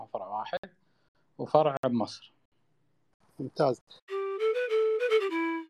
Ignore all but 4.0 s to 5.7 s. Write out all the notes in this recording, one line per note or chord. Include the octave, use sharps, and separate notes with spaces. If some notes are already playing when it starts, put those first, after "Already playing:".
G4
A4
B4
A4
B4
A4
G4
E4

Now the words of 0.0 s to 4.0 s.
هو فرع واحد وفرع بمصر. ممتاز.